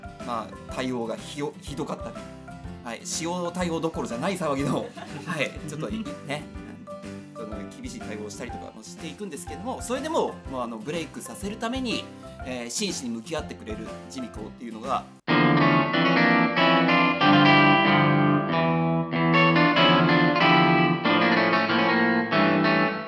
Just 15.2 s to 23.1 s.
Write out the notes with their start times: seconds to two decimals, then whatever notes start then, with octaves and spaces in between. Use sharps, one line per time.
15.28 E2 D3 F3 A#3
15.57 A#3
15.60 A3 C#4
15.93 F2 E3 D4
16.05 C#4
16.16 A#3 D4
16.57 F2 E3 C#4 E4
16.88 D4 F4
17.21 G2 D3 F3 G4
17.33 F4
17.45 E4 G4
17.85 G2 D3 F3
18.49 E2 E3
19.13 E2 E3
19.34 A4 C#5
19.56 D4 F4
19.76 E2 D3 F3 C#4 E4
20.09 D4 F4
20.36 F4
20.40 E2 D3 F3 E4 G4
21.05 A2 F3 A#3 D4
21.21 A#3 D4
21.32 D4
21.37 A3 C#4
21.53 A3 C#4
21.69 A2 F3 A#3
21.79 C#4
21.89 A#3
22.32 G2 E3 A3 C#4
22.64 A3 C#4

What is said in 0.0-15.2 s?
まあ対応がひよひどかったり、はい、使用対応どころじゃない騒ぎの、はい、ちょっとね厳しい対応をしたりとかもしていくんですけどもそれでももうあのブレイクさせるために、えー真摯に向き合ってくれるジミコっていうのが